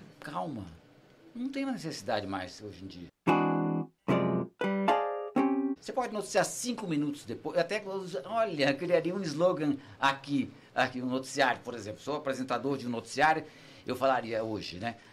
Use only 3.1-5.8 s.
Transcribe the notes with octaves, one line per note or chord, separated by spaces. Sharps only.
E3 G#3 C4 D4 F#4 G#4
F#2 C3 F3 G#3 D5
G3 B4
G#4 C5 D5 D#5 F5 A5
C4 C#4 G4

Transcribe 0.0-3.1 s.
Calma não tem necessidade mais hoje em dia.